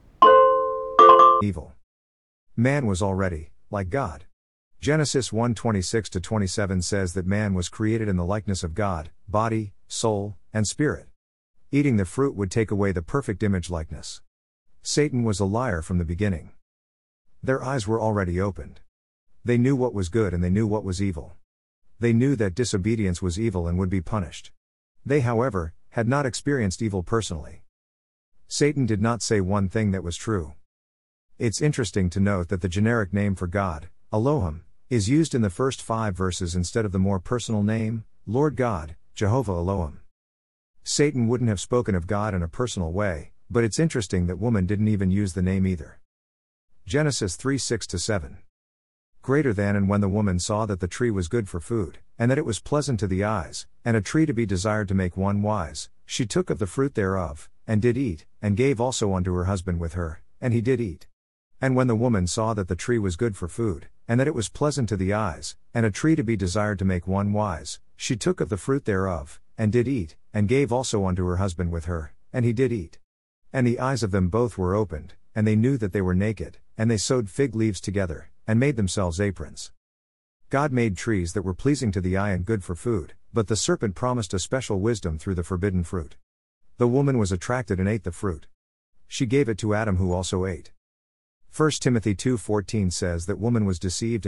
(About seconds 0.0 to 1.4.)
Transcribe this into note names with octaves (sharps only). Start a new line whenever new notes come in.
E4 A4 C5 C6
F4 A4 C5 D6
C6
D6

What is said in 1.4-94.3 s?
evil. Man was already, like God. Genesis 1:26 to 27 says that man was created in the likeness of God, body, soul, and spirit. Eating the fruit would take away the perfect image likeness. Satan was a liar from the beginning. Their eyes were already opened. They knew what was good and they knew what was evil. They knew that disobedience was evil and would be punished. They, however, had not experienced evil personally. Satan did not say one thing that was true. It's interesting to note that the generic name for God, Elohim, is used in the first five verses instead of the more personal name, Lord God, Jehovah Elohim. Satan wouldn't have spoken of God in a personal way, but it's interesting that woman didn't even use the name either. Genesis 3 6 7. Greater than and when the woman saw that the tree was good for food, and that it was pleasant to the eyes, and a tree to be desired to make one wise, she took of the fruit thereof, and did eat, and gave also unto her husband with her, and he did eat. And when the woman saw that the tree was good for food, and that it was pleasant to the eyes, and a tree to be desired to make one wise, she took of the fruit thereof, and did eat, and gave also unto her husband with her, and he did eat. And the eyes of them both were opened, and they knew that they were naked, and they sewed fig leaves together, and made themselves aprons. God made trees that were pleasing to the eye and good for food, but the serpent promised a special wisdom through the forbidden fruit. The woman was attracted and ate the fruit. She gave it to Adam, who also ate. 1 Timothy 2:14 says that woman was deceived